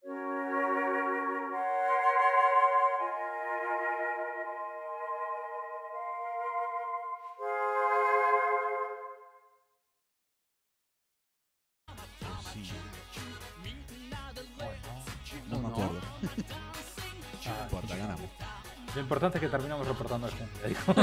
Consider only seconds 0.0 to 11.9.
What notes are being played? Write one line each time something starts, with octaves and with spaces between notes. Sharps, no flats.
C#4 F#4 A#4 C#5
A#4 C#5 F#5 C6
F4 A#4 D#5 G#5
A#4 D#5 G#5 C6
A#4 F5 C6
G#4 C5 F5 C6